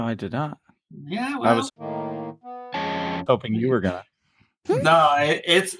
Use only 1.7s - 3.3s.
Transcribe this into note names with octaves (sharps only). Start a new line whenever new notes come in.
A2 D#3 A#3
B3
F2 G#3 C#4 C#5 A5